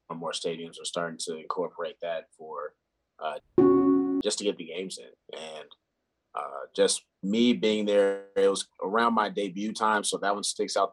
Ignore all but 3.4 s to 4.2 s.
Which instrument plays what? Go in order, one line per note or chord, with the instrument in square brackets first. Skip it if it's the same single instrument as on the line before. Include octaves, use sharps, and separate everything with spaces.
[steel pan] C#4 F#4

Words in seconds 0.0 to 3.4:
and more stadiums are starting to incorporate that for uh,